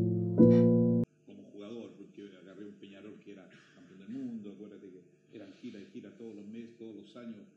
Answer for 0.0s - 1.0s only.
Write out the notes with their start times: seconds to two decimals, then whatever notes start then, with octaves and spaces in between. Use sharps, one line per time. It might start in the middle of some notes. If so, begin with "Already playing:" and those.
Already playing: A2 F3
0.38 A#2 F3 B4